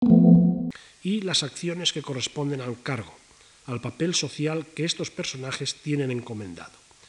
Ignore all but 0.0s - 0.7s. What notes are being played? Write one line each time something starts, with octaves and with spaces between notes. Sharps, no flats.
F3 A3 B3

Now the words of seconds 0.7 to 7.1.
y las acciones que corresponden al cargo, al papel social que estos personajes tienen encomendado.